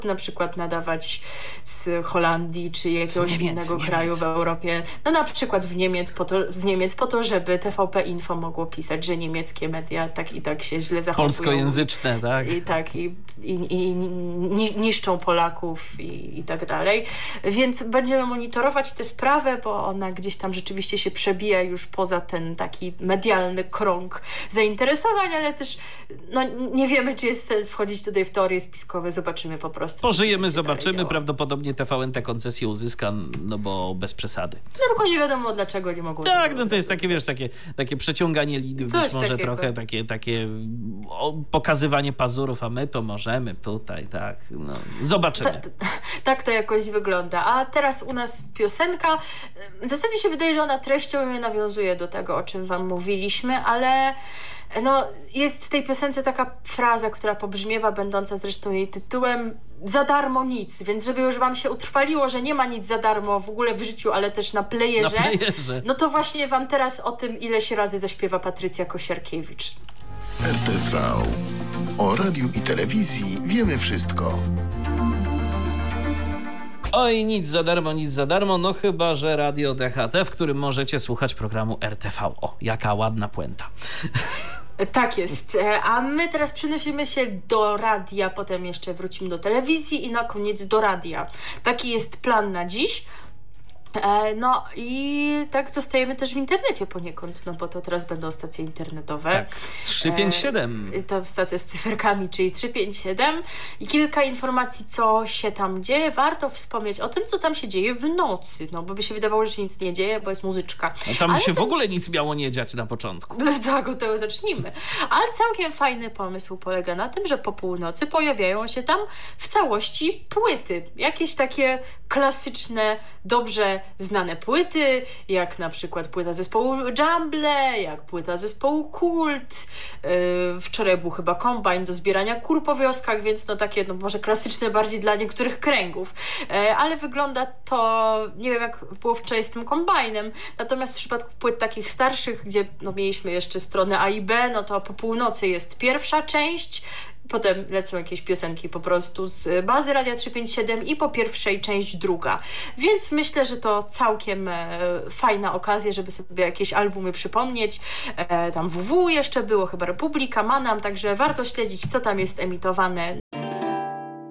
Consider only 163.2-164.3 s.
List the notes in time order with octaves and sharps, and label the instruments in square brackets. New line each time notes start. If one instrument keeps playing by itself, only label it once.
[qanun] D3 A#3 A#4
G4
F#4
E4 G4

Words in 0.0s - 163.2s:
na przykład nadawać z Holandii czy jakiegoś Niemiec, innego Niemiec. kraju w Europie. No na przykład w Niemiec, po to, z Niemiec Niemiec po to, żeby TVP Info mogło pisać, że niemieckie media tak i tak się źle zachowują. Polskojęzyczne, tak? I tak, i, i, i niszczą Polaków i, i tak dalej. Więc będziemy monitorować tę sprawę, bo ona gdzieś tam rzeczywiście się przebija już poza ten taki medialny krąg zainteresowań, ale też no, nie wiemy, czy jest sens wchodzić tutaj w teorie spiskowe. Zobaczymy po prostu. Pożyjemy, zobaczymy. Prawdopodobnie TVN tę koncesję uzyska, no bo bez przesady. No tylko nie wiadomo, dlaczego nie mogło. Tak, no no to jest takie, wiesz, takie, takie przeciąganie lidu, Coś być może takiego. trochę takie, takie pokazywanie pazurów, a my to możemy tutaj, tak. No, zobaczymy. Ta, ta, tak to jakoś wygląda. A teraz u nas piosenka. W zasadzie się wydaje, że ona treścią nawiązuje do tego, o czym wam mówiliśmy, ale no, jest w tej piosence taka fraza, która pobrzmiewa, będąca zresztą jej tytułem za darmo nic, więc żeby już wam się utrwaliło, że nie ma nic za darmo w ogóle w życiu, ale też na playerze, na playerze. no to właśnie wam teraz o tym ileś razy zaśpiewa Patrycja Kosiarkiewicz. RTV. O radiu i telewizji wiemy wszystko. Oj, nic za darmo, nic za darmo, no chyba, że radio DHT, w którym możecie słuchać programu RTV. O, jaka ładna puenta. Tak jest. E, a my teraz przenosimy się do radia, potem jeszcze wrócimy do telewizji i na koniec do radia. Taki jest plan na dziś. E, no i tak zostajemy też w internecie poniekąd, no bo to teraz będą stacje internetowe. Tak, 357. E, to stacja z cyferkami, czyli 357 i kilka informacji, co się tam dzieje. Warto wspomnieć o tym, co tam się dzieje w nocy, no bo by się wydawało, że się nic nie dzieje, bo jest muzyczka. No tam Ale się w ogóle nic miało nie dziać na początku. No tak, od tego zacznijmy. Ale całkiem fajny pomysł polega na tym, że po północy pojawiają się tam w całości płyty. Jakieś takie klasyczne, dobrze znane płyty, jak na przykład płyta zespołu Jumble, jak płyta zespołu Kult. Yy, wczoraj był chyba kombajn do zbierania kur po wioskach, więc no takie no może klasyczne bardziej dla niektórych kręgów. Yy, ale wygląda to, nie wiem jak było wczoraj z tym kombajnem, natomiast w przypadku płyt takich starszych, gdzie no mieliśmy jeszcze stronę A i B, no to po północy jest pierwsza część, Potem lecą jakieś piosenki po prostu z bazy Radia 357 i po pierwszej część druga. Więc myślę, że to całkiem e, fajna okazja, żeby sobie jakieś albumy przypomnieć. E, tam WW jeszcze było, chyba Republika, Manam, także warto śledzić, co tam jest emitowane